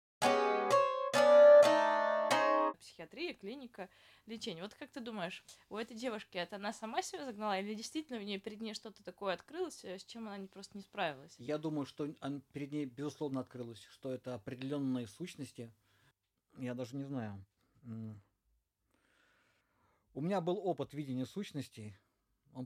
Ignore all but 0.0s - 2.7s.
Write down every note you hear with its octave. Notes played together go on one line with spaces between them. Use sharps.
G#3 B3 C#4 G4
C5 C#5
B3 C#4 D4 D5
A3 D4 D#4
C#4 D#4 G#4 C5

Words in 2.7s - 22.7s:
психиатрия, клиника, лечение. Вот как ты думаешь, у этой девушки это она сама себя загнала, или действительно у нее перед ней что-то такое открылось, э, с чем она не, просто не справилась? Я думаю, что перед ней, безусловно, открылось, что это определенные сущности. Я даже не знаю. У меня был опыт видения сущностей. Он